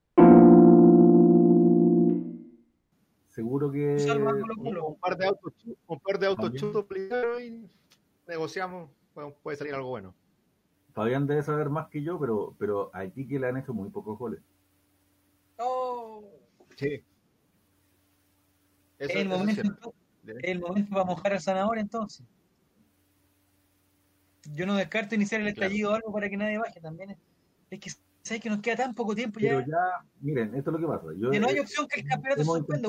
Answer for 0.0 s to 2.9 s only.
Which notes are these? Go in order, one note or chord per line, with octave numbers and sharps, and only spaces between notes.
F3 A#3 B3 D4 E4 F4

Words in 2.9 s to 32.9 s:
Seguro que Un, par de autos, un par de autos chutos primero y negociamos. Bueno, puede salir algo bueno. Fabián debe saber más que yo, pero, pero a Iquique le han hecho muy pocos goles. Oh, Sí. Eso, es el eso momento, el momento para mojar al zanahoria entonces. Yo no descarto iniciar el Claro. estallido o algo para que nadie baje también. Es, es que sabes que nos queda tan poco tiempo Pero ya, ya, miren, esto es lo que pasa. Yo, que no hay opción que el campeonato hemos suspenda.